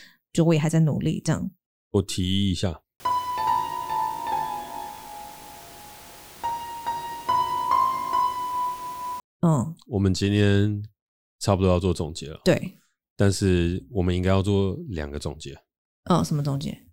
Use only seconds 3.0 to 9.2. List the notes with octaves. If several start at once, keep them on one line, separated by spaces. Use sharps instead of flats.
B5
A5
A#5
A5
A5
G#5
A#5
A#5
B5
C6
B5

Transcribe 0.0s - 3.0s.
就我也还在努力，这样。我提议一下，